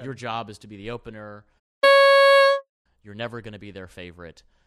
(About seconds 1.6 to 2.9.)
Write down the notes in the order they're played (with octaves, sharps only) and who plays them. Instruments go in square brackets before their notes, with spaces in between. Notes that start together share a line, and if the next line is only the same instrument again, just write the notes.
[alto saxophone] C#5